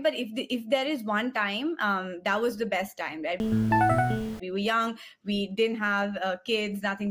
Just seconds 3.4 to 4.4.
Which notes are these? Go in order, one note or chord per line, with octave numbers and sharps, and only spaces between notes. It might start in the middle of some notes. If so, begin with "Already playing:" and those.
Already playing: A3
A2
E4 A5
F#5
B2 E5
F#5
A3